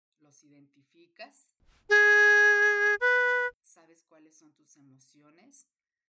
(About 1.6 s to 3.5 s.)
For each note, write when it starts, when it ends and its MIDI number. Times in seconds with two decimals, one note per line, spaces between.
1.90 2.95 68
3.01 3.46 71